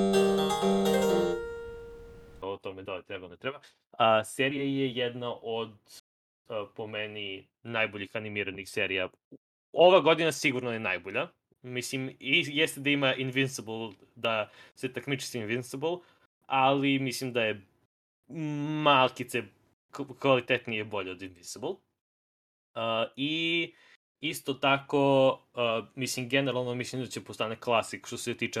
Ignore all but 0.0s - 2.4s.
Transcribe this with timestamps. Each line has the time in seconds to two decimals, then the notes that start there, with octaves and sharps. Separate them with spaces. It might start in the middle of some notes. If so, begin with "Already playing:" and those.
Already playing: G2
0.13 D#3 G4
0.38 D#3
0.50 G#4
0.62 G2
0.85 D#3 A#4
0.94 C5
1.02 A#4
1.09 F2